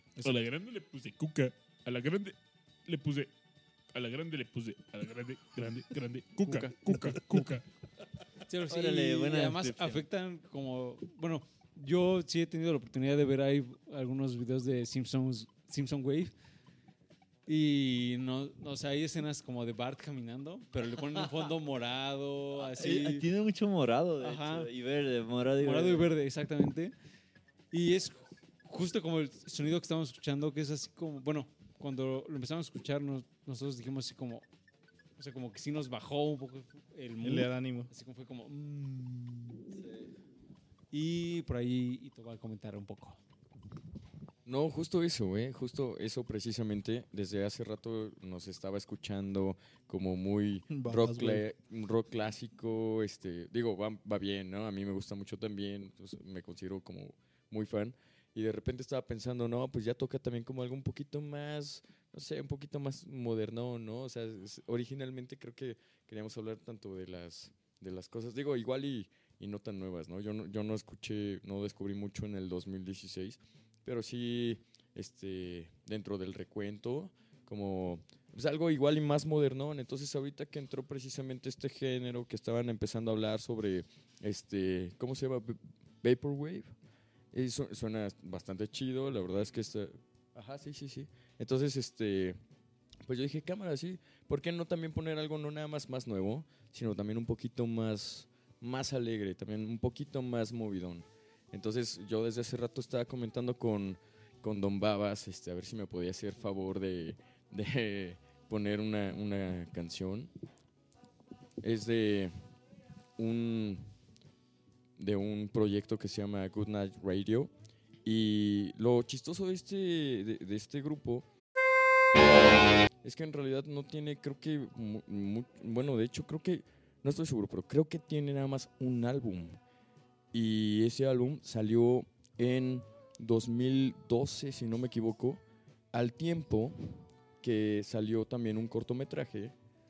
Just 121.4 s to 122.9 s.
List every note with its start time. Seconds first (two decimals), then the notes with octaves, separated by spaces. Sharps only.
121.57 C5
122.16 D2 G#2 G#5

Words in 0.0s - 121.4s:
A la grande le puse cuca. A la grande le puse. A la grande le puse. A la grande, grande, grande. Cuca, cuca, cuca. Sí, sí, Órale, y buena además descripción. afectan como, bueno, yo sí he tenido la oportunidad de ver ahí algunos videos de Simpsons, Simpson Wave. Y no, o sea, hay escenas como de Bart caminando, pero le ponen un fondo morado, así. Eh, tiene mucho morado, de Ajá. hecho. Y verde, morado y Morado y verde, exactamente. Y es justo como el sonido que estamos escuchando, que es así como, bueno, cuando lo empezamos a escuchar, nos- nosotros dijimos así como, o sea, como que sí nos bajó un poco el mood. El ánimo. Así como fue como... mm. Y por ahí Ito va a comentar un poco. No, justo eso, ¿eh? Justo eso precisamente. Desde hace rato nos estaba escuchando como muy rock, rock clásico. Este, digo, va, va bien, ¿no? A mí me gusta mucho también. entonces me considero como muy fan. Y de repente estaba pensando, no, pues ya toca también como algo un poquito más, no sé, un poquito más moderno, ¿no? O sea, es- originalmente creo que queríamos hablar tanto de las, de las cosas, digo, igual y, y no tan nuevas, ¿no? Yo, no, yo no escuché, no descubrí mucho en el 2016, pero sí, este, dentro del recuento, como pues algo igual y más modernón. Entonces ahorita que entró precisamente este género que estaban empezando a hablar sobre, este, ¿cómo se llama? Vaporwave. Suena bastante chido, la verdad es que está... Ajá, sí, sí, sí. Entonces, este, pues yo dije, cámara, sí, ¿por qué no también poner algo no nada más más nuevo, sino también un poquito más, más alegre, también un poquito más movidón? Entonces yo desde hace rato estaba comentando con, con Don Babas, este, a ver si me podía hacer favor de, de poner una, una canción. Es de un, de un proyecto que se llama Good Night Radio. Y lo chistoso de este, de, este grupo